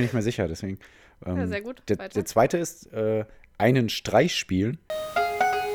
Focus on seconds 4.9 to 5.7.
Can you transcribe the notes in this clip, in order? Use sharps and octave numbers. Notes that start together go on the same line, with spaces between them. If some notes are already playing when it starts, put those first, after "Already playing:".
Already playing: D#5
G#4 F5
F#5
G#4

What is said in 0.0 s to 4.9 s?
nicht mehr sicher, deswegen. Ähm, Ja, sehr gut. Der, der zweite ist, äh, einen Streich spielen.